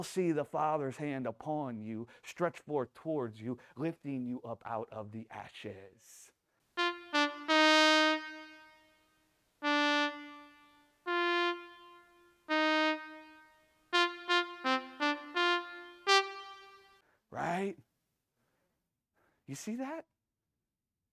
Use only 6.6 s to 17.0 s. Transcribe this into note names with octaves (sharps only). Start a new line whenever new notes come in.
F4
D4
D#4
D4
F4
D#4
F4
F4
C4
D4
F4
G4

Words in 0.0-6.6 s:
see the Father's hand upon you, stretched forth towards you, lifting you up out of the ashes.